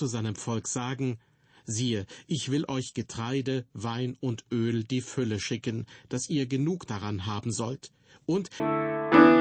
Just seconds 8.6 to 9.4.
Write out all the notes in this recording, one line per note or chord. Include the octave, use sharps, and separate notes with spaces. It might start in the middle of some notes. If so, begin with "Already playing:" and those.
Already playing: D3 A3 E4 A4
E3 B3 D4